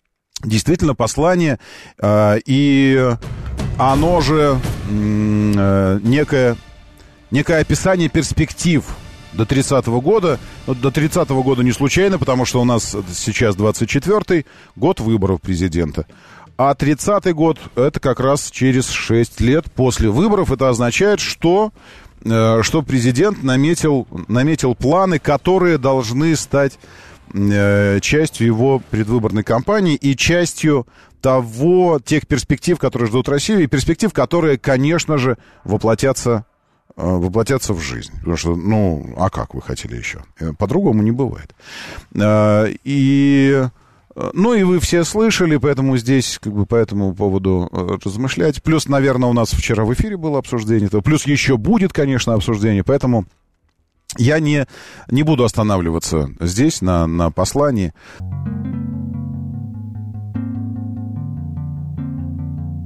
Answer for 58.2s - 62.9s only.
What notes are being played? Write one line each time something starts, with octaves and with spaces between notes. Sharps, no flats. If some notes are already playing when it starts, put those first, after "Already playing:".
Already playing: F#2
C#3
G#3 A#3
F#2
C4
C#3 A3 B3
F#2
C#3
F#2
G#2
G#2
G#2
G#2
G#2 A#3 C4
G#2
G#2
G#2
D3
F2
D3
F2
D3 A#3 C4
F2
D3
F2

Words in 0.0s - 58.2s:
действительно послание, э, и оно же э, некое, некое описание перспектив до 30-го года. До 30-го года не случайно, потому что у нас сейчас 24-й год выборов президента. А 30-й год это как раз через 6 лет после выборов. Это означает, что, э, что президент наметил, наметил планы, которые должны стать э, частью его предвыборной кампании и частью того, тех перспектив, которые ждут Россию, и перспектив, которые, конечно же, воплотятся, э, воплотятся в жизнь. Потому что, ну, а как вы хотели еще? Э, По-другому не бывает. И... Ну и вы все слышали, поэтому здесь как бы по этому поводу размышлять. Плюс, наверное, у нас вчера в эфире было обсуждение этого. Плюс еще будет, конечно, обсуждение. Поэтому я не, не буду останавливаться здесь, на, на послании.